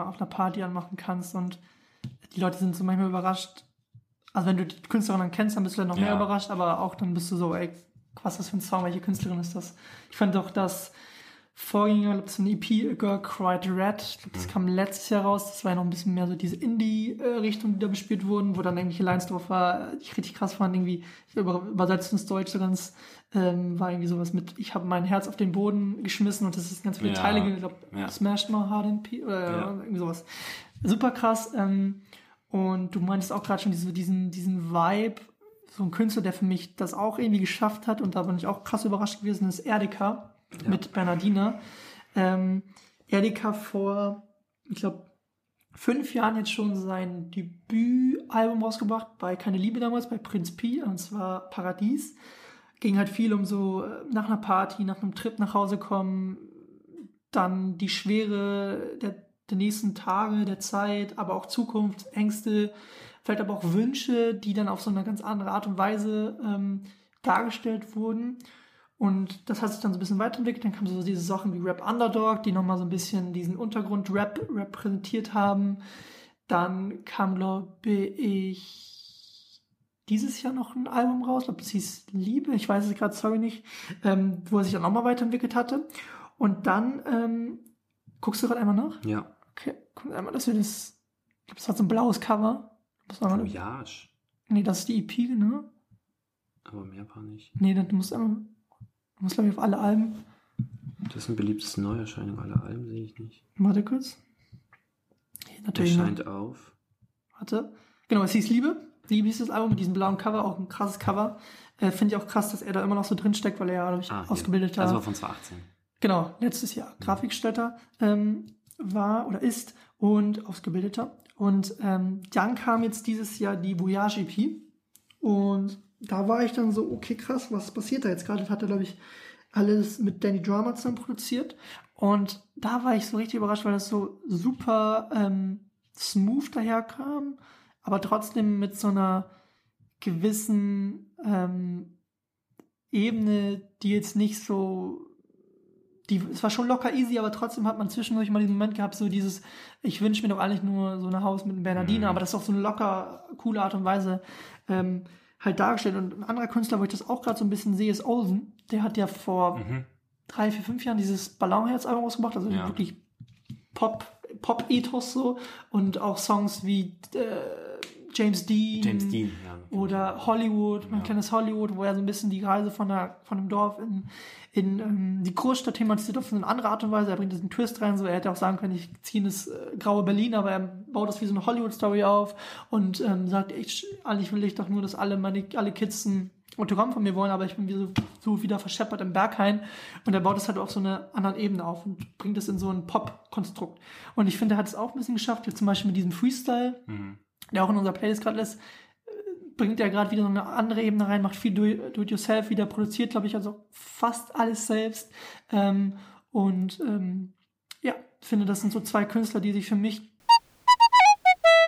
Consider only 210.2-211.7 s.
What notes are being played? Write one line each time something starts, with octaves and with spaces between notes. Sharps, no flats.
A#5
B5
A#5
B5
F#5
G#5
F#5
E5